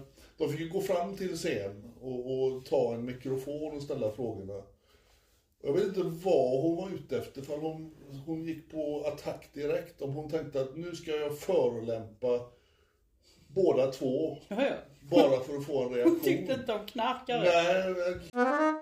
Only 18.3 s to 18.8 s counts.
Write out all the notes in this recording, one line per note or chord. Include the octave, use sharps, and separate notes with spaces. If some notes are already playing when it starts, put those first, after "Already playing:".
B3
C4
D4
D#4